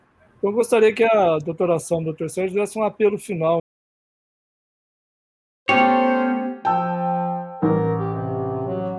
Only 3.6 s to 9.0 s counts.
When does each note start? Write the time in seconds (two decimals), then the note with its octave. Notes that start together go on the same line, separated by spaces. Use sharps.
5.69 A3 B3 C#4 G4 C5 C#5
6.65 F3 G5 A5 E6
7.62 A1 A#4
7.99 G4
8.14 C3
8.67 F#3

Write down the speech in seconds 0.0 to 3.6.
Então, eu gostaria que a doutora Salma e o doutor Sérgio dessem um apelo final,